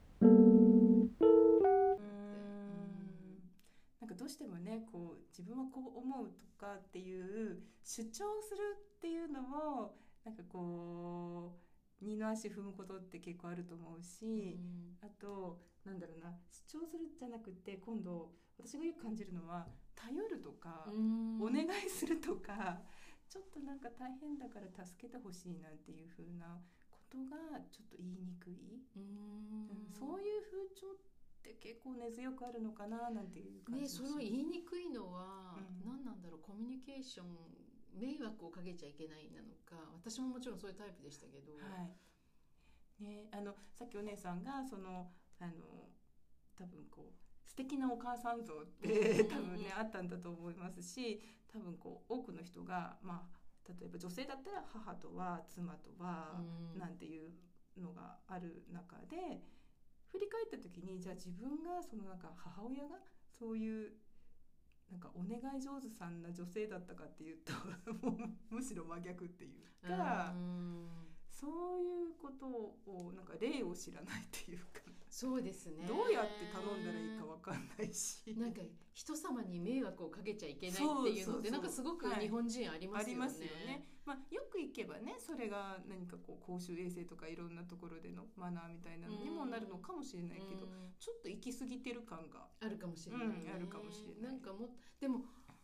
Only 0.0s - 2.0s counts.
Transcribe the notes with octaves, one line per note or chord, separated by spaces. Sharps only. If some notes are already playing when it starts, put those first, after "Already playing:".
G3 A#3 B3 A4
E4 A4 A#4
G4 F#5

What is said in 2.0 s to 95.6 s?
うん。なんかどうしてもねこう自分はこう思うとかっていう主張するっていうのもなんかこう二の足踏むことって結構あると思ううし、ん。あとなんだろうな主張するじゃなくて今度私がよく感じるのは頼るとか、うん。お願いするとかちょっとなんか大変だから助けてほしいなんていう風なことがちょっと言いにくい。うん。うんそういう風潮って結構根強くあるのかななんていう感じね、その言いにくいのはうん。何なんだろうコミュニケーション迷惑をかけちゃいけないなのか私ももちろんそういうタイプでしたけど、はい。ね、あのさっきお姉さんがそのあの多分こう素敵なお母さん像ってうん多分ねあったんだと思いますし多分こう多くの人がまあ例えば女性だったら母とは妻とはうん。なんていうのがある中で振り返った時にじゃあ自分がそのなんか母親がそういうなんかお願い上手さんな女性だったかっていうともうむしろ真逆っていうか、うんそういうことをなんか例を知らないっていうか、そうですね。どうやって頼んだらいいかわかんないし。なんか人様に迷惑をかけちゃいけないっていうのってなんかすごくはい。日本人ありますよね。ありますよね。まあ、よく行けばねそれが何かこう公衆衛生とかいろんなところでのマナーみたいなのにもなるのかもしれないけど、うん。ちょっと行き過ぎてる感があるかもしれない、ね。うんあるかもしれない。なんかもでも